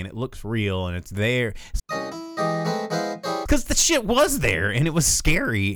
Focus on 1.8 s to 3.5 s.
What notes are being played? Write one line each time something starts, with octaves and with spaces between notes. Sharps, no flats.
C2 C#4 D#5 D#6
E4
E3 G#3 G4 D#5
G#3 A3 C4 B4
G#3 B3 E4 B4 C5 F5
G3 E4 G#4 C5 C#5